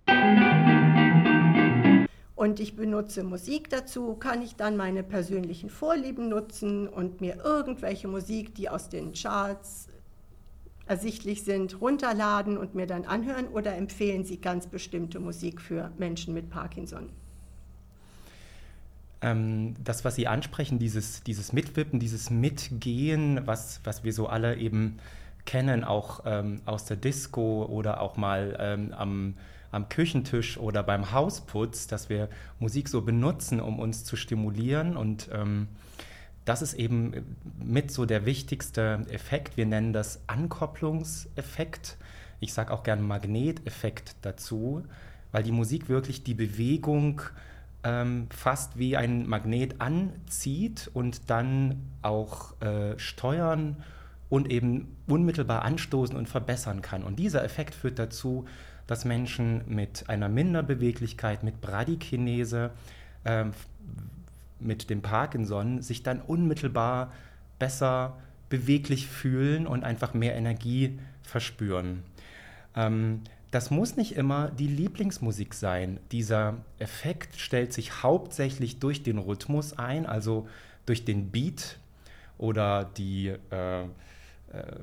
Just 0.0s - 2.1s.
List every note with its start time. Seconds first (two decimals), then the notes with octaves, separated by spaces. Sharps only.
0.08 B3 G4
0.23 G#3
0.37 B3 G4
0.52 D#3
0.67 A#3 D#4 G4
0.82 D#3
0.96 A#3 D#4 G4
1.11 E3
1.25 A#3 D#4 G4
1.41 E3
1.55 A#3 D#4 G4
1.70 B2
1.84 G3 C#4 E4